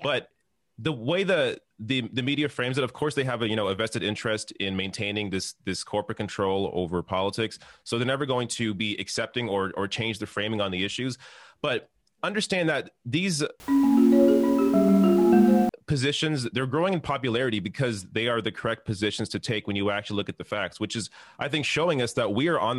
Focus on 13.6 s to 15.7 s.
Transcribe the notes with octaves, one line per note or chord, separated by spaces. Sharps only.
C#4
A#3
F4
C#5
G#4
C#4
G4
G3
G3
F4
A#3
G#3
C5